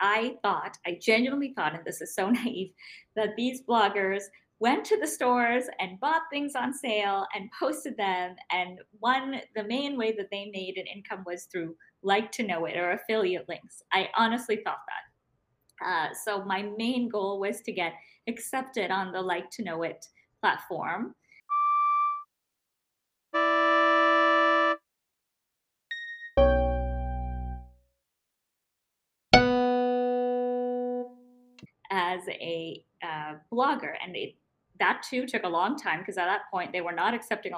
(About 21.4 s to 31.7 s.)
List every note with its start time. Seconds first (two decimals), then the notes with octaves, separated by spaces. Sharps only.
21.51 D6
23.34 E4 D5
25.91 A#6
26.37 B1 C#5 G5
29.34 B3 F#5